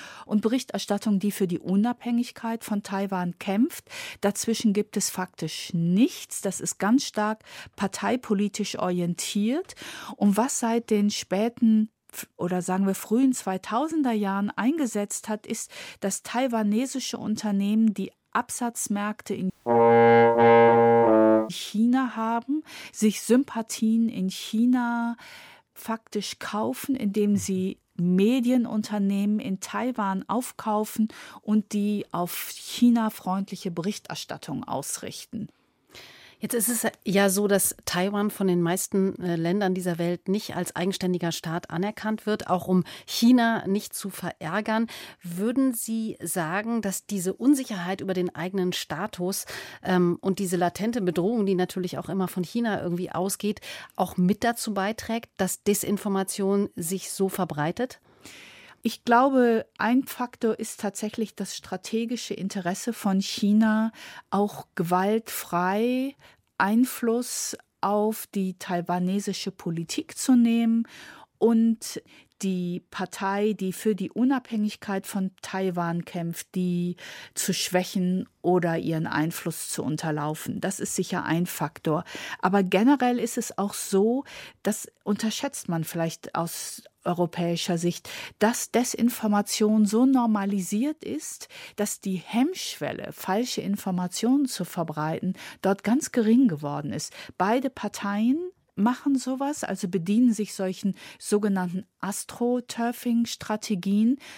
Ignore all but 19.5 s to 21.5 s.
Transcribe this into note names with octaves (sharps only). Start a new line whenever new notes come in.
A#2
A#2
A#2
A2